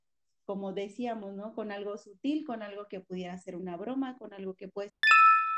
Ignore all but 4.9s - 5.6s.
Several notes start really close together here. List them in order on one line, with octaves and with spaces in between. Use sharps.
A6 D#7 E6